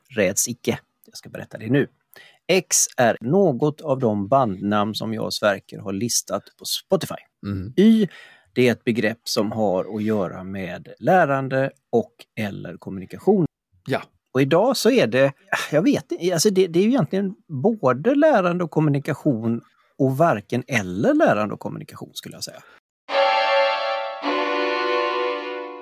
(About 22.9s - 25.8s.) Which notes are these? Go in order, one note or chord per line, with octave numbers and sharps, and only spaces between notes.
C#5 D5 E5 F5 G5 A5
D4 F4 F#4 B4